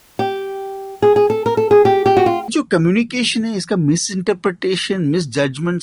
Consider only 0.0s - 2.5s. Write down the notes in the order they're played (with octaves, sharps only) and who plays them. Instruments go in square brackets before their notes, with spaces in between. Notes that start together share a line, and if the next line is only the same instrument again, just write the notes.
[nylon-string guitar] G4
G#4
G#4
A4
A#4
A4
G#4
G4
G4
F#4
F4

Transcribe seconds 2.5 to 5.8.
जो कम्युनिकेशन है इसका मिस इंटरप्रिटेशन मिस जजमेंट